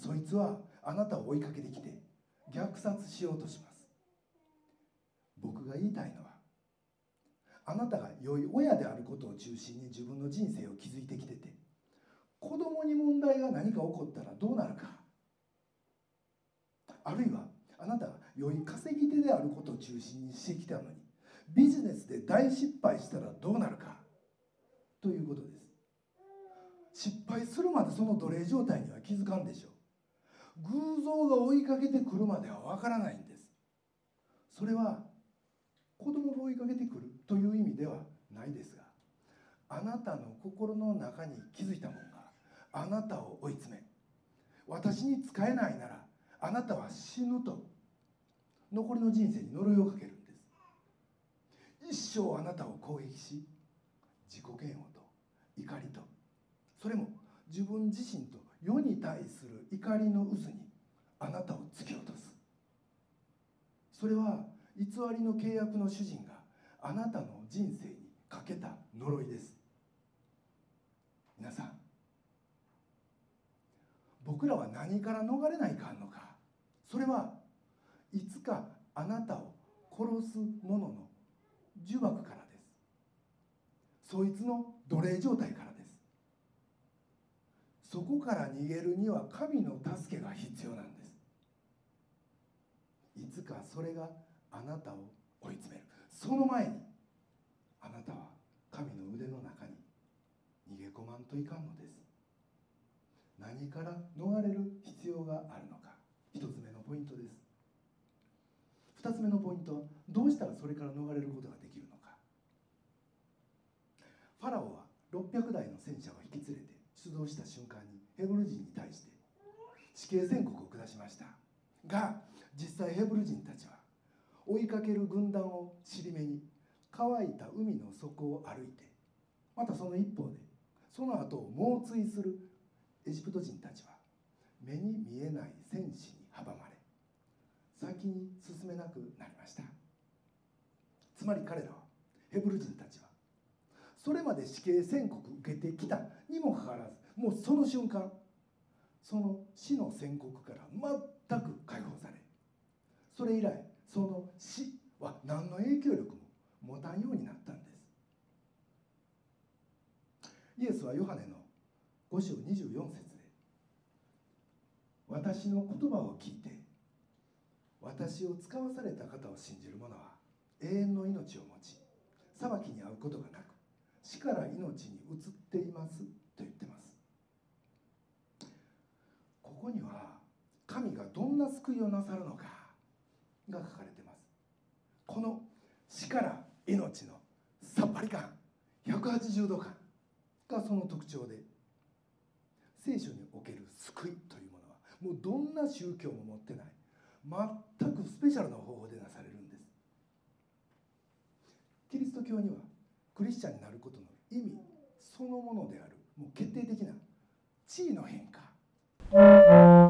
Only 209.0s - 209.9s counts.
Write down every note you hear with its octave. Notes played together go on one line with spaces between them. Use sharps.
G#3 D5
F3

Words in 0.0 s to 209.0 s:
そいつはあなたを追いかけてきて虐殺しようとします。僕が言いたいのはあなたが良い親であることを中心に自分の人生を築いてきてて子供に問題が何か起こったらどうなるかあるいはあなたが良い稼ぎ手であることを中心にしてきたのにビジネスで大失敗したらどうなるかということです。失敗するまでその奴隷状態には気づかんでしょう。偶像が追いかけてくるまではわからないんです。それは子供が追いかけてくるという意味ではないですがあなたの心の中に気づいたもんがあなたを追い詰め私に使えないならあなたは死ぬと残りの人生に呪いをかけるんです。一生あなたを攻撃し自己嫌悪と怒りと。それも自分自身と世に対する怒りの渦にあなたを突き落とす。それは偽りの契約の主人があなたの人生にかけた呪いです。皆さん僕らは何から逃れないかんのか。それはいつかあなたを殺す者の呪縛からそいつの奴隷状態からです。そこから逃げるには神の助けが必要なんです。いつかそれがあなたを追い詰める。その前にあなたは神の腕の中に逃げ込まんといかんのです。何から逃れる必要があるのか。一つ目のポイントです。二つ目のポイントはどうしたらそれから逃れることができるのか。ファラオは600台の戦車を引き連れて出動した瞬間にヘブル人に対して 死刑宣告を下しました。が実際ヘブル人たちは追いかける軍団を尻目に乾いた海の底を歩いてまたその一方でその後を猛追するエジプト人たちは目に見えない戦士に阻まれ先に進めなくなりました。つまり彼らはヘブル人たちはそれまで死刑宣告受けてきたにもかかわらずもうその瞬間その死の宣告から全く解放されそれ以来その死は何の影響力も持たんようになったんです。イエスはヨハネの 5章24節で 私の言葉を聞いて私を使わされた方を信じる者は永遠の命を持ち裁きに遭うことがなく死から命に移っていますと言ってます。ここには神がどんな救いをなさるのかが書かれてます。この死から命のさっぱり感 180度感 がその特徴で聖書における救いというものはもうどんな宗教も持ってない全くスペシャルな方法でなされるんです。キリスト教にはクリスチャンになることの意味そのものである。もう決定的な地位の変化